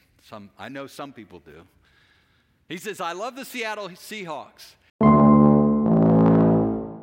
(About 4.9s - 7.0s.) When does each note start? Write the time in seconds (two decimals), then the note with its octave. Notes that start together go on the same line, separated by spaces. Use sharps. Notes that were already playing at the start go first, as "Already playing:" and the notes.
5.01 D2 A3 C6
5.84 A1